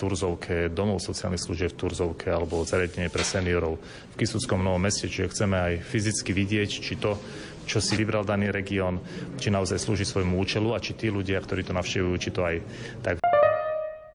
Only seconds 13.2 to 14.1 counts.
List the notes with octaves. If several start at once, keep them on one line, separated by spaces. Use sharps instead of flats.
F5
D5
D#5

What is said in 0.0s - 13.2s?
Turzovke, domov sociálnych služieb v Turzovke, alebo zariadenie pre seniorov v Kisuckom Novom meste. Čiže chceme aj fyzicky vidieť, či to čo si vybral daný región, či naozaj slúži svojmu účelu a či tí ľudia, ktorí to navštevujú, či to aj tak